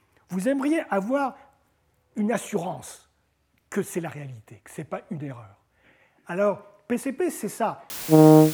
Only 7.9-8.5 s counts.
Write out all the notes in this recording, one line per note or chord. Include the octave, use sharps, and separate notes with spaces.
D#3